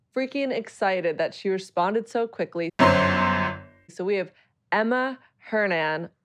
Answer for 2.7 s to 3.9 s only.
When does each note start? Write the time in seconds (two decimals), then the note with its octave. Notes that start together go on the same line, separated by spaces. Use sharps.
2.79 G1 F#2 F#3 C5 C6